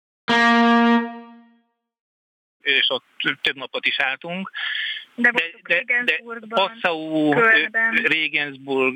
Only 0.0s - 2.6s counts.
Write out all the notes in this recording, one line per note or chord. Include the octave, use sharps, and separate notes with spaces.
A#3